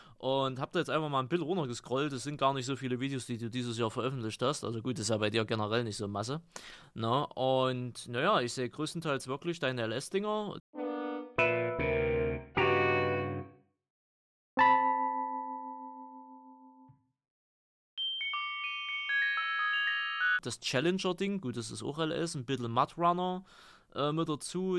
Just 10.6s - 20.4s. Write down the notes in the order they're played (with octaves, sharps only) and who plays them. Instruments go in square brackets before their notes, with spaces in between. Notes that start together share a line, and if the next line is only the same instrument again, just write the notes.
[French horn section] A#3 B3 D4
[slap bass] A#2 [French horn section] F3 F4 [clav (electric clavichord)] B4 E5
[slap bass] D2 C3 [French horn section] C4 A#4
[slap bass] G2 C#3 [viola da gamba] F#4 [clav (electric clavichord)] G4 A#5 [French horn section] B4 D#5
[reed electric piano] C4 A5 B5
[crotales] G7
C#7
D6
D#7
C#7
G#6
A#6
E6
D#6
F7
A#6
F#6